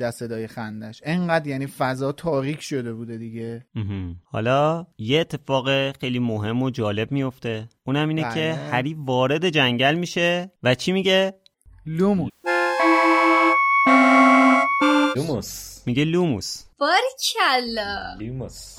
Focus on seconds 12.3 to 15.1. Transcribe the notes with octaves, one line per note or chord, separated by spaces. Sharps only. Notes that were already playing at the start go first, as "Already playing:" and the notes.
F4 C5 G#5 A5
E4 C#6
C4 C#4 E5 F5
D4 C5 D6 F6